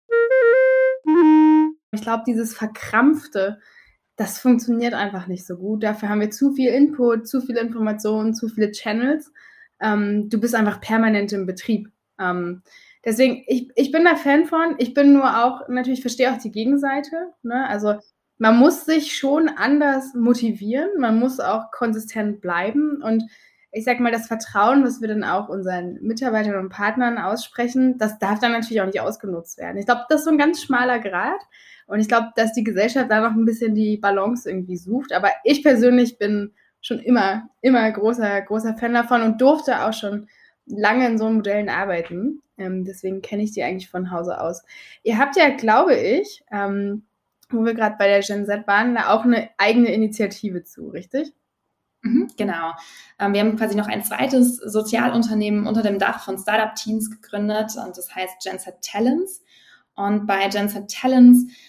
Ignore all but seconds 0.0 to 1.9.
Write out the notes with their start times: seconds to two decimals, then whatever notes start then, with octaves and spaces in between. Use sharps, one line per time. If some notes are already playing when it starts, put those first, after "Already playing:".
0.12 A#4
0.30 C5
0.42 A#4
0.53 C5
1.07 D#4
1.15 F4
1.22 D#4